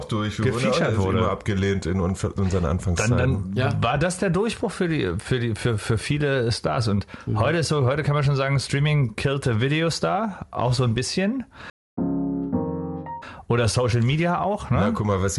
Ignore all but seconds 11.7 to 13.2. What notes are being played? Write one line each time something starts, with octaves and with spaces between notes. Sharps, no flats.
C#2 C#3 F3
F2 D#3
A#5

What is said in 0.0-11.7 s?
durch. Wir wurden auch wurde. immer abgelehnt in un- unseren dann, Anfangszeiten. dann Ja. war das der Durchbruch für die für die für, für viele Stars und Mhm. heute ist so heute kann man schon sagen Streaming killed the Video Star auch so ein bisschen